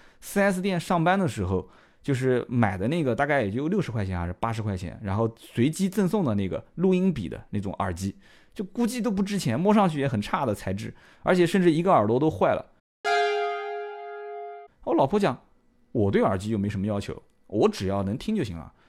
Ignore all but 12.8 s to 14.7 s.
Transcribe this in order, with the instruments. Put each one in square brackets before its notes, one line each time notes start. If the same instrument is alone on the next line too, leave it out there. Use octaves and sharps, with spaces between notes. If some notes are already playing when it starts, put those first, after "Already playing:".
[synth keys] G#4 F5 G5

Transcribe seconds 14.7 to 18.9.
我老婆讲，我对耳机又没什么要求，我只要能听就行了，